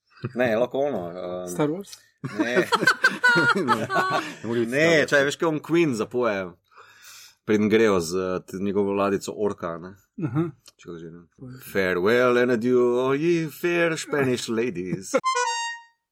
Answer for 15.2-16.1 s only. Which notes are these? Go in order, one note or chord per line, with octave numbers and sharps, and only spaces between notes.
C6
B4
A#5